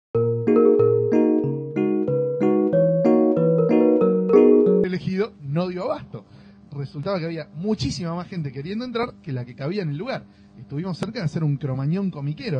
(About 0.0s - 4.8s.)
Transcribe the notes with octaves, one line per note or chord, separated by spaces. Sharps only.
A#2 A#4
A#3 D#4 F#4 G#4
A#4
G#4
A#2 A#4
A#3 D#4 F#4
C#3
G#3 D#4 F#4
C#3 B4
G#3 D#4 F#4
E3 C#5
A#3 D#4 F#4
E3 B4
A#4
A#3 D#4 F#4
B4
F#3 A#4
A#4
B3 D#4 F#4 G#4
F#3 A#4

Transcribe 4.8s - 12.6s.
elegido no dio abasto resultaba que había muchísima más gente queriendo entrar que la que cabía en el lugar. Estuvimos cerca de hacer un cromañón comiquero